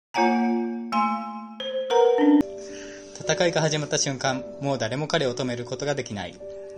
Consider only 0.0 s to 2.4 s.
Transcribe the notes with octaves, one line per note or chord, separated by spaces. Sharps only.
A#3 F4 C#5 F#5 G#5 A#5
A3 G#5 C6
C5
A#4 B4 F#5 A#5
C#4 D4